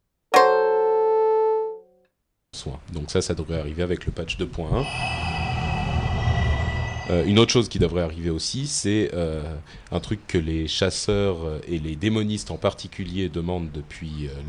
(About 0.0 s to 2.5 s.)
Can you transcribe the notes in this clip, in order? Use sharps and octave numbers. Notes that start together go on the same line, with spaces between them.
F#3 A4 C5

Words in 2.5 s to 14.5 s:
soins. Donc ça, ça devrait arriver avec le patch 2.1. Euh, une autre chose qui devrait arriver aussi, c'est euh, un truc que les chasseurs euh, et les démonistes en particulier demandent depuis